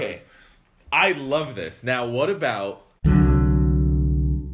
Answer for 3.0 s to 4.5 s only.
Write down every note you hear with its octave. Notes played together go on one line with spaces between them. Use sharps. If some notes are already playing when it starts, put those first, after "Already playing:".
C2 D3 F#3